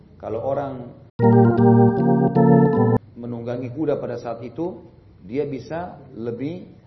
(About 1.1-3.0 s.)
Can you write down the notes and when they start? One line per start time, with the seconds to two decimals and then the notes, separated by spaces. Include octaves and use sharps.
1.19 A#2 G3 A#3 A#4
1.33 G4
1.45 F4
1.58 A#2 G3 A#3 G4
1.97 C#3 F3 A#3
2.35 C#3 F3 A#3 A4
2.73 A#2 G3 B3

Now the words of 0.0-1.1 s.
kalau orang